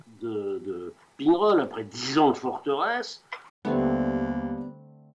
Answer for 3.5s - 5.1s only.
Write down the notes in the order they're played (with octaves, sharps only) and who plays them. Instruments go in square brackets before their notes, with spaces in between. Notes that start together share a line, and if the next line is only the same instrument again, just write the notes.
[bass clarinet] D#2 [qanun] D3 A3 C4 [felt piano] G3 D4 [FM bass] B3